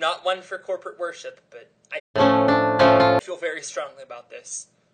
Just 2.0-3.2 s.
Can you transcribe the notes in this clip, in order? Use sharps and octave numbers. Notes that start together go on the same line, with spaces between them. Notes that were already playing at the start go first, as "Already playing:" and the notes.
A2 F3 A3 C#4
D4
A2 F3 A3 C#4 F4
F4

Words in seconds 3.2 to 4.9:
feel very strongly about this.